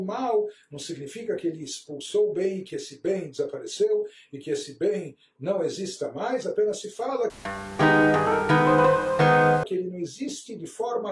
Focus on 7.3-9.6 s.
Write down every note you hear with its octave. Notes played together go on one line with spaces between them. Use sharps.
G2
D#3 G#3 B3 D#4 G4
G2 G#4
A4
A#4
D#3 G#3 B3 D#4 B4
C5
B4
G2 C5
D#3 G#3 B3 D#4